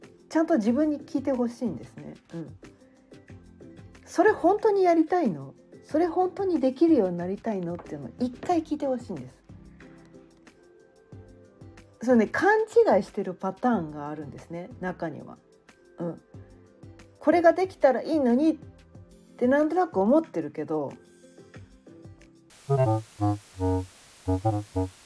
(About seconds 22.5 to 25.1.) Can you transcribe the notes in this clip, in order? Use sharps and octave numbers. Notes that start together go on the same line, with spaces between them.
C#3
C3
A2
G#2
F#2
F#2
A2
G#2
F#2